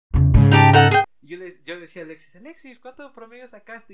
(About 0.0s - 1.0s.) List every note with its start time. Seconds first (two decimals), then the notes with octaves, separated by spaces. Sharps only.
0.14 E2 C#3
0.34 G#2 C#3
0.51 D#4 G4 A5
0.73 D#4 A4 F#5
0.91 G#4 G5